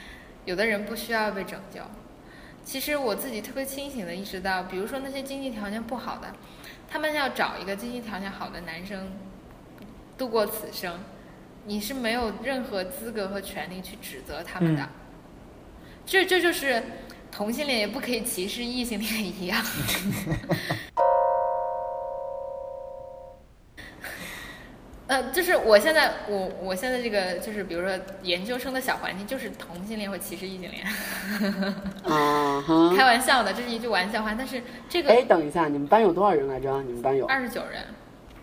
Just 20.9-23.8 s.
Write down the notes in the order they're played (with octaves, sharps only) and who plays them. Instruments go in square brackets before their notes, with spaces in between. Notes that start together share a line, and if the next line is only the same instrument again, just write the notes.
[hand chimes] C5 C#5 D#5 F5 A#5 B5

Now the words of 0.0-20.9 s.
有的人不需要被拯救。其实我自己特别清醒的意识到，比如说那些经济条件不好的，他们要找一个经济条件好的男生度过此生，你是没有任何资格和权利去指责他们的。这这就是同性恋也不可以歧视异性恋一样。